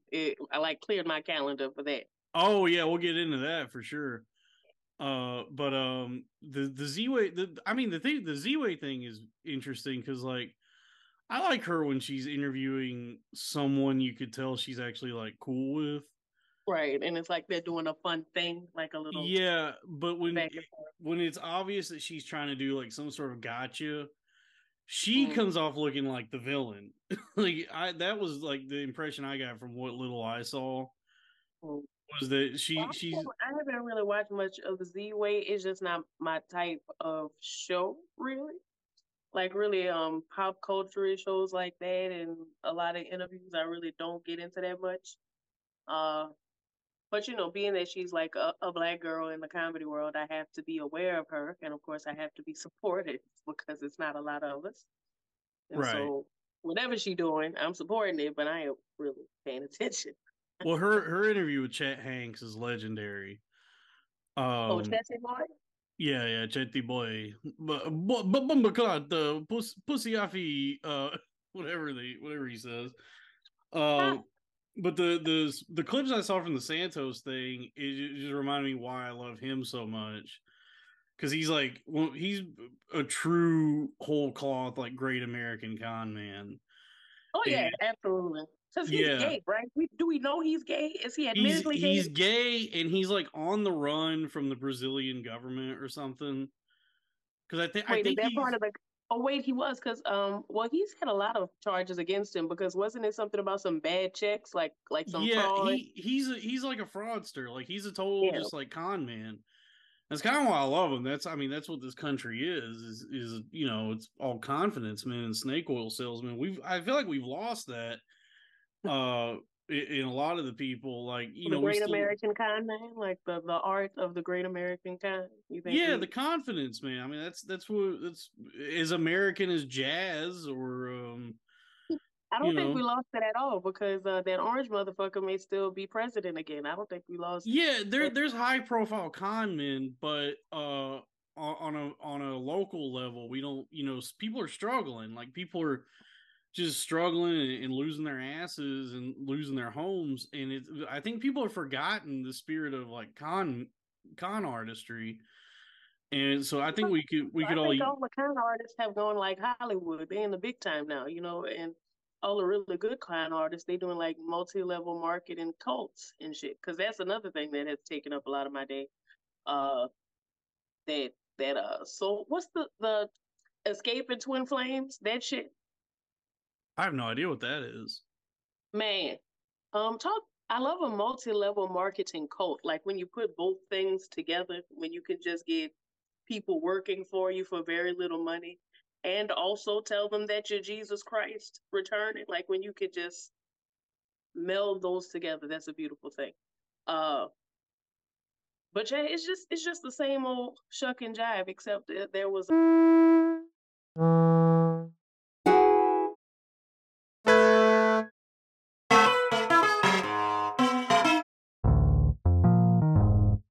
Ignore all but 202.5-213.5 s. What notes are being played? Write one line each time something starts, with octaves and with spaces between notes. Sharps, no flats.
E4
E3
E4 F#4 G#4 B4 F#5
A3 A4 B4 G#6
G#3
B4
A3
E4
G#4
F#3
G#2
B3
G3
D#4
A1 D2
F2
A#2 F3
D#3
F1 F2 G#2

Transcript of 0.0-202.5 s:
It, I like cleared my calendar for that. Oh yeah, we'll get into that for sure. Uh, but um, the the Z way, the I mean the thing, the Z way thing is interesting because like I like her when she's interviewing someone you could tell she's actually like cool with. Right, and it's like they're doing a fun thing, like a little Yeah, but when back and forth. when it's obvious that she's trying to do like some sort of gotcha, she Mm. comes off looking like the villain. like I that was like the impression I got from what little I saw Mm. was that she Well, I she's haven't- I haven't really watched much of the Z Way. It's just not my type of show, really. Like really um pop culture shows like that and a lot of interviews. I really don't get into that much. Uh, but you know, being that she's like a, a black girl in the comedy world, I have to be aware of her, and of course, I have to be supportive because it's not a lot of us. And Right. so, whatever she's doing, I'm supporting it, but I ain't really paying attention. Well, her her interview with Chet Hanks is legendary. Um, oh, Chelsea Boy? Yeah, yeah, Chetty boy, but but but the pussy offy, uh, whatever they whatever he says. Uh, but the the the clips I saw from the Santos thing, it ju- just reminded me why I love him so much. Because he's like, well, he's a true whole cloth, like great American con man. Oh yeah, Yeah. absolutely. Because he's Yeah. gay, right? We, do we know he's gay? Is he He's admittedly gay? he's gay and he's like on the run from the Brazilian government or something. Because I think I think that part of the? Oh wait, he was because um, well, he's had a lot of charges against him because wasn't it something about some bad checks, like like some yeah fraud? he he's a, he's like a fraudster. Like he's a total Yeah. just like con man. That's kind of why I love him. That's I mean that's what this country is is is you know it's all confidence man and snake oil salesman. We've I feel like we've lost that uh in, a lot of the people like you the know great still- American con man, like the the art of the great American con. You think? yeah we- the confidence man i mean that's that's what that's as american as jazz or um I don't you think know. we lost it at all because uh, that orange motherfucker may still be president again. I don't think we lost. yeah there there's high profile con men but uh on a on a local level we don't you know people are struggling like people are just struggling and, losing their asses and losing their homes and it's i think people have forgotten the spirit of like con con artistry and so i think we could we could all all the con artists have gone like Hollywood. They're in the big time now, you know, and all the really good con artists, they doing like multi-level marketing cults and shit. Because that's another thing that has taken up a lot of my day. Uh, that that uh, so what's the the escaping twin flames? That shit, i have no idea what that is man. Um, talk. I love a multi-level marketing cult. Like when you put both things together, when you can just get people working for you for very little money and also tell them that you're Jesus Christ returning. Like when you could just meld those together, that's a beautiful thing. Uh but yeah, it's just it's just the same old shuck and jive, except there was